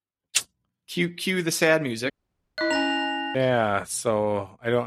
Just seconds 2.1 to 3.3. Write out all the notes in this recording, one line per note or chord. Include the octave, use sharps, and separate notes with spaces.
E4 D#5 F#6
C#4 G#5 A#6 F7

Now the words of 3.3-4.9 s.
Yeah. So I don't.